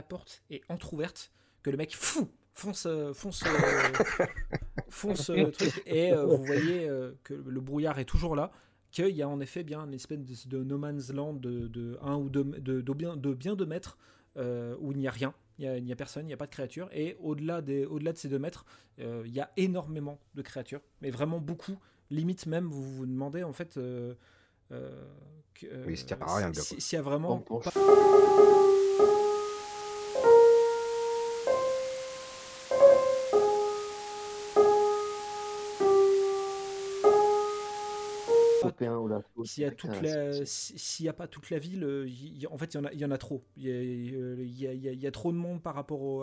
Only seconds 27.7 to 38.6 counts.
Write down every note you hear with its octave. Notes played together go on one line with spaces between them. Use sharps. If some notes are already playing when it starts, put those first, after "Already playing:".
G4
G#4
G4
G#4
G4
G#4
G4
G#4
C5
A#4
C5
C5
C#5
C5
G#4
G#4
G4
G#4
A#4